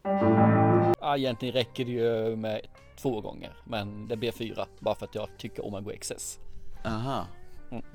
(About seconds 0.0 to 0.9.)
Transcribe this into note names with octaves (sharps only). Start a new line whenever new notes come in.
G3
A2
A1
A1
F3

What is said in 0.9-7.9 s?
Ja, egentligen räcker det ju med två gånger, men det blir fyra bara för att jag tycker om gå excess. Aha. Mm.